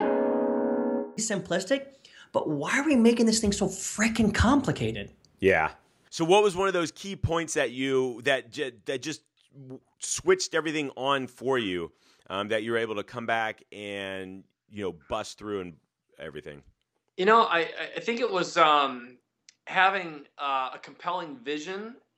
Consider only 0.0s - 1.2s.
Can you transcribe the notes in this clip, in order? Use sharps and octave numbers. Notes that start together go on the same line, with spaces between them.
A#3 B3 C#4 D#4 G#4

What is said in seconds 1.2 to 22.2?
simplistic, but why are we making this thing so freaking complicated? Yeah. So what was one of those key points that you that j- that just switched everything on for you um, that you were able to come back and you know bust through and everything? You know, I, I think it was um, having uh, a compelling vision,